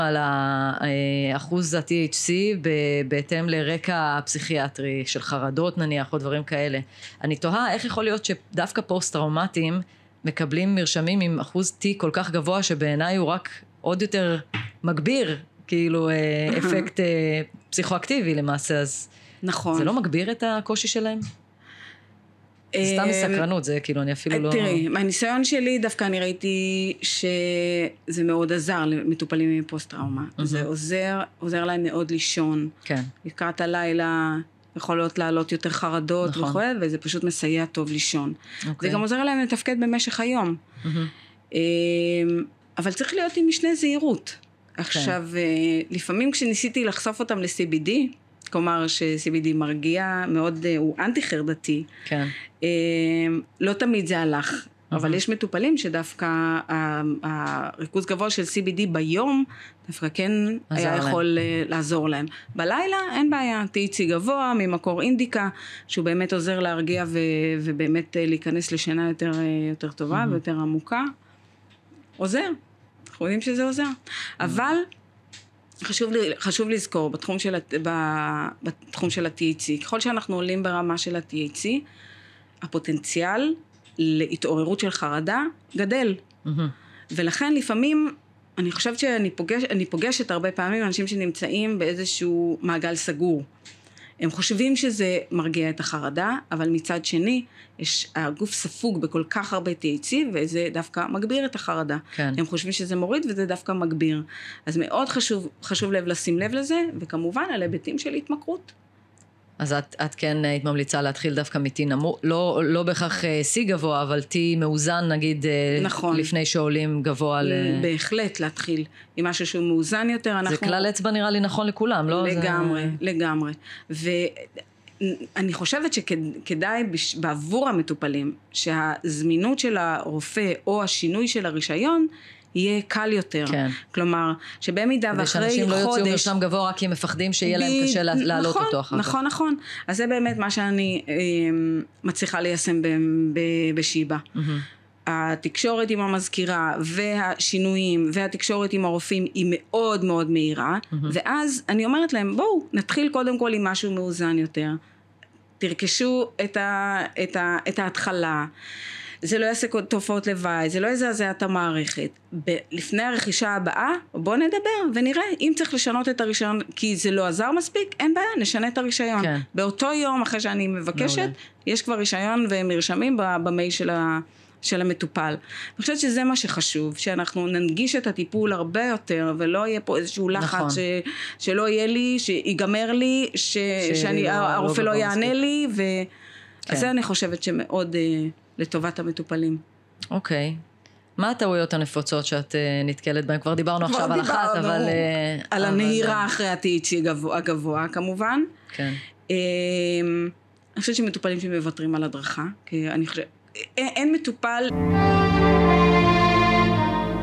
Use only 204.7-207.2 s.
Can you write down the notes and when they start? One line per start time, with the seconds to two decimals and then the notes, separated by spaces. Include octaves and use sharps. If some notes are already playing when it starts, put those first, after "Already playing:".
Already playing: G1 F2 D3 F3
204.93 G4
205.29 D2 D3 F3
205.66 F4
206.03 A1 A2 F3
206.76 A1 A2 F3 D#4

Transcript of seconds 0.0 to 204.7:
על האחוז ה-THC ב- בהתאם לרקע הפסיכיאטרי של חרדות נניח, או דברים כאלה. אני תוהה איך יכול להיות שדווקא פוסט-טראומטיים מקבלים מרשמים עם אחוז T כל כך גבוה, שבעיניי הוא רק עוד יותר מגביר. כאילו אה, אפקט אה, פסיכואקטיבי למעשה, אז נכון. זה לא מגביר את הקושי שלהם? סתם אה, מסקרנות, זה כאילו, אני אפילו לא... תראי, מהניסיון שלי דווקא אני ראיתי שזה מאוד עזר למטופלים עם פוסט טראומה. זה עוזר, עוזר להם מאוד לישון. כן, לקראת הלילה יכולות לעלות יותר חרדות נכון. וכו', וזה פשוט מסייע טוב לישון. אוקיי. זה גם עוזר להם לתפקד במשך היום. אמ, אבל צריך להיות עם משנה זהירות. עכשיו, כן. אה, לפעמים כשניסיתי לחשוף אותם ל-CBD, כלומר ש-CBD מרגיע מאוד, אה, הוא אנטי חרדתי, כן, אמ, לא תמיד זה הלך. אבל יש מטופלים שדווקא הריכוז גבוה של CBD ביום, דווקא כן היה להם. יכול אה, לעזור להם. בלילה אין בעיה, THC גבוה ממקור אינדיקה, שהוא באמת עוזר להרגיע ו- ובאמת אה, להיכנס לשינה יותר, יותר טובה ויותר עמוקה. עוזר, אנחנו יודעים שזה עוזר. אבל חשוב, לי- חשוב לזכור, בתחום של, בתחום של ה-THC, ככל שאנחנו עולים ברמה של ה-THC, הפוטנציאל להתעוררות של חרדה גדל. מהמם. ולכן לפעמים, אני חושבת שאני פוגש, פוגשת הרבה פעמים אנשים שנמצאים באיזשהו מעגל סגור. הם חושבים שזה מרגיע את החרדה, אבל מצד שני, יש, הגוף ספוג בכל כך הרבה THC, וזה דווקא מגביר את החרדה. כן. הם חושבים שזה מוריד וזה דווקא מגביר. אז מאוד חשוב, חשוב לב לשים לב לזה, וכמובן על היבטים של התמכרות. אז את, את כן היית ממליצה להתחיל דווקא מ-T נמוך, לא, לא בהכרח אה, C גבוה, אבל T מאוזן נגיד, אה, נכון. לפני שעולים גבוה ל... בהחלט להתחיל עם משהו שהוא מאוזן יותר. זה אנחנו... כלל אצבע נראה לי נכון לכולם, לא? לגמרי, זה... לגמרי. ואני חושבת שכדאי בש- בעבור המטופלים, שהזמינות של הרופא או השינוי של הרישיון יהיה קל יותר. כן. כלומר, שבמידה כדי ואחרי שאנשים לא יוציאו חודש... מרשם גבוה רק כי הם מפחדים שיהיה להם קשה לה- להעלות נכון, אותו אחר כך. נכון, נכון. אז זה באמת מה שאני אה, מצליחה ליישם ב- ב- בשיבא. התקשורת עם המזכירה והשינויים והתקשורת עם הרופאים היא מאוד מאוד מהירה ואז אני אומרת להם בואו נתחיל קודם כל עם משהו מאוזן יותר תרכשו את, ה, את, ה, את ההתחלה זה לא יעשה תופעות לוואי, זה לא יזעזע את המערכת. ב- לפני הרכישה הבאה, בואו נדבר ונראה אם צריך לשנות את הרישיון, כי זה לא עזר מספיק, אין בעיה, נשנה את הרישיון. כן. באותו יום אחרי שאני מבקשת, מעולה. יש כבר רישיון ומרשמים במייל של, ה, של המטופל. אני חושבת שזה מה שחשוב, שאנחנו ננגיש את הטיפול הרבה יותר, ולא יהיה פה איזשהו לחץ נכון. ש, שלא יהיה לי, שיגמר לי, ש, שאני, לא- הרופא לא לא יענה מספיק. לי, ו... כן. אז זה אני חושבת שמאוד אה, לטובת המטופלים. אוקיי. מה הטעויות הנפוצות שאת אה, נתקלת בהן? כבר דיברנו כבר עכשיו על אחת, דיברנו אבל... אה, על אבל- הנהירה אחרי ה-THC הגבוה, הגבוה כמובן. כן. אה, אני חושבת שמטופלים שמוותרים על הדרכה, כי אני חושבת, אין, אין מטופל